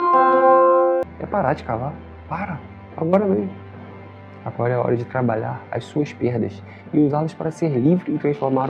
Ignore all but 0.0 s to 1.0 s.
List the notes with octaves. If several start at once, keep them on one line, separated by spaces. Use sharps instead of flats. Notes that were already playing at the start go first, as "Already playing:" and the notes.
Already playing: F4 C6
C4
C4